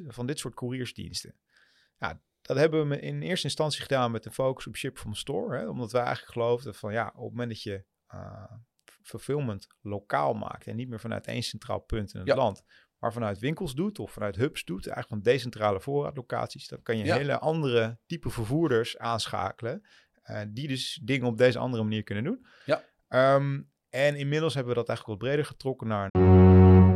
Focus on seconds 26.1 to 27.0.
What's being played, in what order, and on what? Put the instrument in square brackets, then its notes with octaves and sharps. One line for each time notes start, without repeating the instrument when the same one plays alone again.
[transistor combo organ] F#2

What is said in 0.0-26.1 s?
van dit soort couriersdiensten. Ja, dat hebben we in eerste instantie gedaan met een focus op ship from store, hè, omdat we eigenlijk geloofden van ja, op het moment dat je uh, fulfillment lokaal maakt en niet meer vanuit één centraal punt in het land, maar vanuit winkels doet of vanuit hubs doet, eigenlijk van decentrale voorraadlocaties, dan kan je ja. hele andere type vervoerders aanschakelen, uh, die dus dingen op deze andere manier kunnen doen. Ja. Um, En inmiddels hebben we dat eigenlijk wat breder getrokken naar,